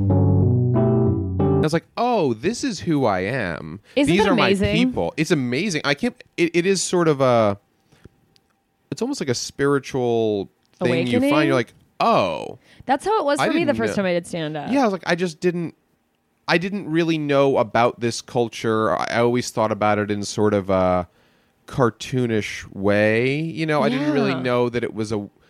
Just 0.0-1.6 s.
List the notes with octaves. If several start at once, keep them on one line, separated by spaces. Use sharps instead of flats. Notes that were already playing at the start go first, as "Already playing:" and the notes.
Already playing: G2
D3 F#3 C#4
B2
A3 E4 G4
F#2
D3 G3 C#4 G4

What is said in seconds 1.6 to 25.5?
I was like, oh, this is who I am. Isn't These that are my people. It's amazing. I can't. It, it is sort of a. It's almost like a spiritual thing you Awakening? find. You're like, oh, That's how it was I for me the didn't first know. time I did stand up. yeah. I was like, I just didn't. I didn't really know about this culture. I I always thought about it in sort of a cartoonish way. You know, I didn't really Yeah. know that it was a.